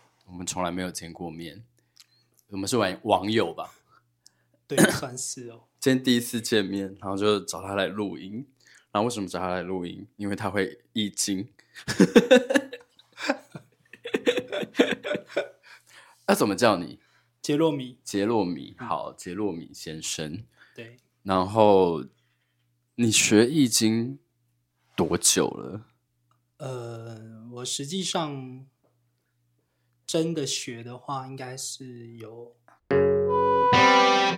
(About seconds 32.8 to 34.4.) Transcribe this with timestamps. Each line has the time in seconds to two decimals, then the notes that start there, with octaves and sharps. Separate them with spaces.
32.91 F#2 C#3
33.29 B4
33.73 G3 B3 C4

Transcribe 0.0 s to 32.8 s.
我们从来没有见过面，我们是网网友吧？对，算是哦。今天第一次见面，然后就找他来录音。然后为什么找他来录音？因为他会易经。那怎么叫你？杰洛米。杰洛米，好，杰洛米先生。对。然后你学易经多久了？呃，我实际上真的学的话，应该是有